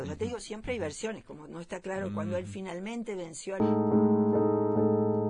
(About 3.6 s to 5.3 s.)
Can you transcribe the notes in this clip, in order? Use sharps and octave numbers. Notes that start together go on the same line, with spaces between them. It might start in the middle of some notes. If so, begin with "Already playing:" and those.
Already playing: A2 G#3 D#4 A4
A2 G#3 D#4 A4
A2 G#3 D#4 A4
A2 G#3 D#4 A4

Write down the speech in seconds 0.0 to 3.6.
Ya te digo, siempre hay versiones, como no está claro cuando él finalmente venció a